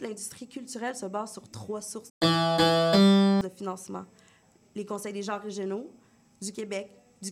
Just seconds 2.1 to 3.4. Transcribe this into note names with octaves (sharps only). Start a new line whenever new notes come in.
E3
E3
G3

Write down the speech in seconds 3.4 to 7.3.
de financement? Les conseils des genres régionaux, du Québec, du